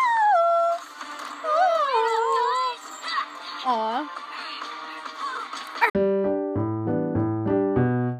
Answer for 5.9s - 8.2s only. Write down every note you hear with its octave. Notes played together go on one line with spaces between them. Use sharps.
G3
D4 G4
A2
E3 G3 B3 D4
A2
G3 D4 G4
B2